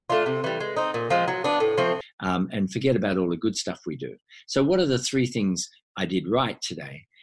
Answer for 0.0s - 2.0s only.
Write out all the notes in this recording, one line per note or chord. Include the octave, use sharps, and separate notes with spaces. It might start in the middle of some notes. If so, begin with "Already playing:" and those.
A3 D4 F4
C3
E3 G3
G#3
C4 D#4
A#2
F3 G#3 C4
F#3
B3 D4
A2
F3 A3 C4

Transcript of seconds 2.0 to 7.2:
um, and forget about all the good stuff we do. So, what are the three things I did right today?